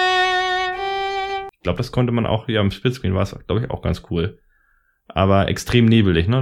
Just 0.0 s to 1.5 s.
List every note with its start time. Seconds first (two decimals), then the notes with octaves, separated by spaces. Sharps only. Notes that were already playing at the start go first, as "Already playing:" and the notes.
Already playing: F#4
0.75 G4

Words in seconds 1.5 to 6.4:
glaube, das konnte man auch, ja, im Splitscreen war es, glaube ich, auch ganz cool. Aber extrem nebelig, ne?